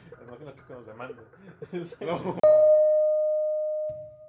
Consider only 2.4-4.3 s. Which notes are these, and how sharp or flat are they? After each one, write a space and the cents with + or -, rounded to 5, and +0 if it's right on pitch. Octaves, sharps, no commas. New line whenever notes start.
D#5 -25